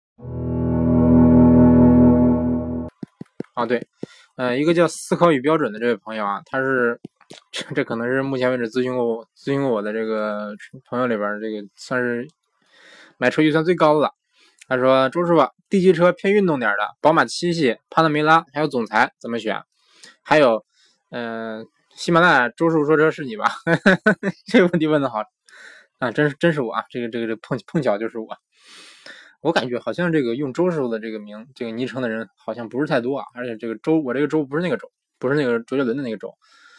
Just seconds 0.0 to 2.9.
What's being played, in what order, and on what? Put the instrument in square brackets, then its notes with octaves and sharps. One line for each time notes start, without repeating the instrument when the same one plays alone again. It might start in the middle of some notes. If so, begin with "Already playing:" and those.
[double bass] E2 B2